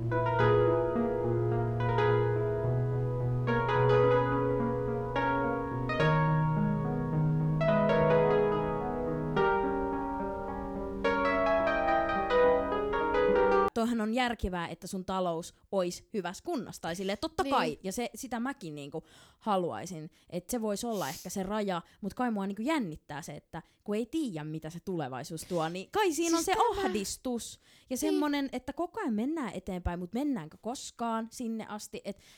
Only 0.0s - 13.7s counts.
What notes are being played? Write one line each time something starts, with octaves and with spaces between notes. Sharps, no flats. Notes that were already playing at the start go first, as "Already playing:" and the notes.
Already playing: A#2 E4
E4 B4
A#4
A#2 G#4 B4
E4
A#3
A#2
A#3
A#2 B4
A#4
G#4 B4
A#2
E4
B2
B2
B2
A#3 A#4 C#5
G#4 B4
B2
G#4 B4
C#4
G#4 B4
C#4
A#3
A#3
C#4 A#4 C#5
A#3
B2
D#5
D#3 A#4 C#5
D#3
G#3
B3
D#3
D#3
E5
G#3 B4 D#5
A#4 C#5
D#3
G#4 B4
B3
G#4
D#3 G#4
B3
D#3
G3 G4 A#4
C#4
C#4
G3
C#4
G3
C#4 A#4 C#5
C#5 E5
C#4
E5 G#5
E4
D#5 G5
E4 D#5 G5
D#5 G5
G3
B4 D#5
C#4
G3 G#4
A#4 C#5
D#4
G#4 B4
G3
G4 A#4
G4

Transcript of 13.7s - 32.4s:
Toihan on järkevää, että sun talous olisi hyvässä kunnossa. Tai silleen, totta Niin. kai, ja se, sitä mäkin niinku haluaisin, että se voisi olla ehkä se raja, mutta kai mua niinku jännittää se, että kun ei tiedä, mitä se tulevaisuus tuo, niin kai siinä on Siis se tämä- ahdistus. Ja semmonen, että koko ajan mennään eteenpäin, mutta mennäänkö koskaan sinne asti, että